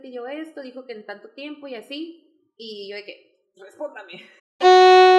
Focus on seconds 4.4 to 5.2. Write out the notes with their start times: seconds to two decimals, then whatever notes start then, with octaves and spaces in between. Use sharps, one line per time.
4.62 F#4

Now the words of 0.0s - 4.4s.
pidió esto, dijo que en tanto tiempo y así. Y yo de que, respóndame.